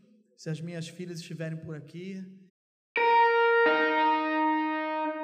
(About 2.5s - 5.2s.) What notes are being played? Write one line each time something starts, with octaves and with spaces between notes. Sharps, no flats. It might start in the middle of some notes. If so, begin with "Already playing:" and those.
A#4
D#4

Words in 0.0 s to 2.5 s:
Se as minhas filhas estiverem por aqui,